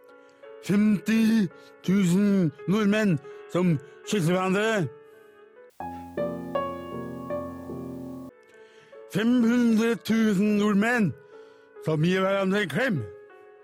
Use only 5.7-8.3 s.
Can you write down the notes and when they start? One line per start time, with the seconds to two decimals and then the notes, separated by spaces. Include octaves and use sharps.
5.80 F2 G#5
6.17 C3 F3 A#3 D5
6.55 F2 C#5
6.92 C3 F3 A#3
7.30 F2 D5
7.68 C3 F3 A#3